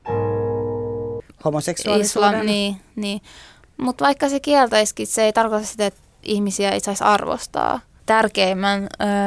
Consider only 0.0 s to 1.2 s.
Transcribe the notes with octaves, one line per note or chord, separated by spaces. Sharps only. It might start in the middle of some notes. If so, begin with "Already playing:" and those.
B1 G#2 A#4 G#5 A5 E7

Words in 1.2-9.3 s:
homoseksuaalisuuden? Islam, niin, niin. Mutta vaikka se kieltäisikin, se ei tarkoita sitä, että ihmisiä ei saisi arvostaa tärkeimmän ö,